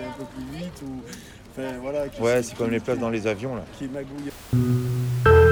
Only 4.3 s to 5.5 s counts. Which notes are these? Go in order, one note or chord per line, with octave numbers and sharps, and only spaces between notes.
B2
E2 A4 E6 G6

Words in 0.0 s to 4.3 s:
un peu plus vite. Ou... Enfin, voilà. qui- Ouais, c'est comme les places dans les avions, là. Qui magouille